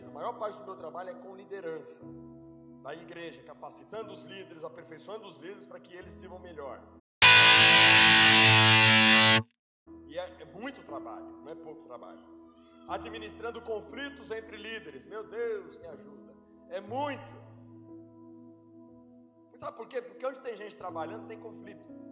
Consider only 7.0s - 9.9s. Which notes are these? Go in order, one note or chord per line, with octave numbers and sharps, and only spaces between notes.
A2 B4